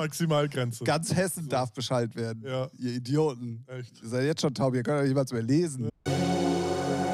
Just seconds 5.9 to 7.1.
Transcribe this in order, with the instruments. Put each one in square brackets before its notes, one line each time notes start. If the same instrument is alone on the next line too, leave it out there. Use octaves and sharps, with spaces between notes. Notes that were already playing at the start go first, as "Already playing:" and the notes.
[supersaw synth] F#2 C#3 F3 F#5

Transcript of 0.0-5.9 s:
Maximalgrenze. ganz Hessen darf Bescheid werden. Ja. Ihr Idioten. Echt. Ihr seid jetzt schon taub, ihr könnt euch nicht mal mehr lesen.